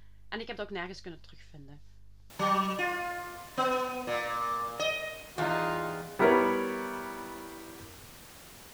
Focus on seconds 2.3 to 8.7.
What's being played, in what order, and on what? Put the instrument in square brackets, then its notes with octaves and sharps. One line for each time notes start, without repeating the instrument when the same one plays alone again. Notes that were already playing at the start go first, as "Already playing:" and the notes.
[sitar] F#3
F4
B3
A#2
D#5
[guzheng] E2 G3 [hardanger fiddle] D#4 [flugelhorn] F4
[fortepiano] G3 B3 E4 A#4 B4 C#5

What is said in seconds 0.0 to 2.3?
En ik heb dat ook nergens kunnen terugvinden.